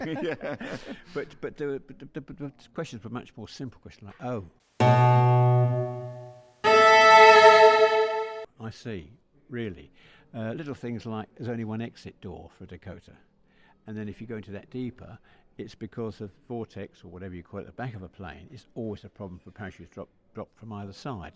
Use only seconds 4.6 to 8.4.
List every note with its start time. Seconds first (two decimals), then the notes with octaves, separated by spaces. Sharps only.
4.80 B2
6.64 A4 E5